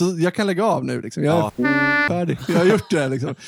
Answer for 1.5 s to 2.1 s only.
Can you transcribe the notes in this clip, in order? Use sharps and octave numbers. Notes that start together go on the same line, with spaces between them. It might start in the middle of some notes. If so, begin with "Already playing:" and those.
B2
C#3 D4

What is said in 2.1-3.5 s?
färdig. Jag har gjort det. Liksom.